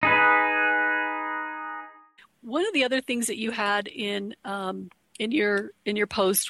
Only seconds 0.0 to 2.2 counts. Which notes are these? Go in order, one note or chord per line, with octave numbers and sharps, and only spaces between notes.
D#4 G#4 B4